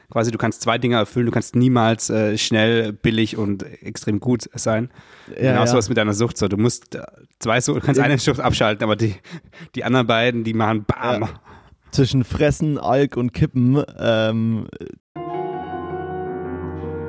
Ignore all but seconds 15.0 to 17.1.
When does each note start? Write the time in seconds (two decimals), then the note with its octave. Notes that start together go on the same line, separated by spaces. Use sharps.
15.16 D#3 F4 F5
15.30 G#5
15.34 F#3 F#4 F#5
15.53 F2 F#4 F#5
15.63 F#5
15.71 F2 F4 F5
15.90 D#3 F#4 F#5
16.09 F#3
16.26 F2
16.45 F2
16.63 D#3
16.83 A#3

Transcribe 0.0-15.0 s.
Quasi, du kannst zwei Dinge erfüllen, du kannst niemals äh, schnell, billig und extrem gut sein. Ja, Genauso ja. was mit deiner Sucht so. Du musst äh, zwei so, du kannst eine Sucht abschalten, aber die, die anderen beiden, die machen BAM. Ja. zwischen Fressen, Alk und Kippen, ähm,